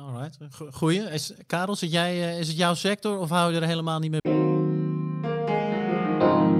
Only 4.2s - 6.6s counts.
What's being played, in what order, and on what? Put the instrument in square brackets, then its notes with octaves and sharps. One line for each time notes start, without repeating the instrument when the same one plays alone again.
[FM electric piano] D#3 F#3 A#3 [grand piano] C4
[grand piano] A#3
G#3
F#3
F3
D#3
[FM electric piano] G#2 F3 C4 D#4 [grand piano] C#3
[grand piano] D#3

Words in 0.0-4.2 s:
Alright. Goeie. Is, Karel, zit jij, is het jouw sector of hou je er helemaal niet mee